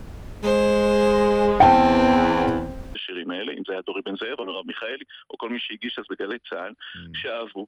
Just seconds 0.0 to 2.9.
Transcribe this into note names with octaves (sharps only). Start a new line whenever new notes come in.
G#3 C5
E2 C4 G5 A5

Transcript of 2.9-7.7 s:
השירים האלה, אם זה היה דורי בן זאב או מרב מיכאלי, או כל מי שהגיש אז בגלי צה"ל, Mm. שאהבו